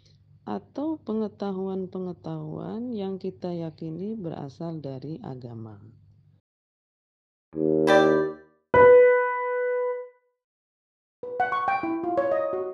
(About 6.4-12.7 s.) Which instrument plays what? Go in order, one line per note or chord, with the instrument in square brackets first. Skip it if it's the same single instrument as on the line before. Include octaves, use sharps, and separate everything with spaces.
[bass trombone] D#2
[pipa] E4 G4 D5
[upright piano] B4
[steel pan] B4
F#5
C#6
G5
E4
F4
C#5
D#5
F#4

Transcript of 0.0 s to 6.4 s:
atau pengetahuan-pengetahuan yang kita yakini berasal dari agama.